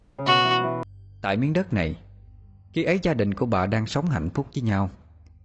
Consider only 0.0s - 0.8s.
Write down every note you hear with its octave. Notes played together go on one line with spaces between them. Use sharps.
C#3
B2 F#4
E3
E3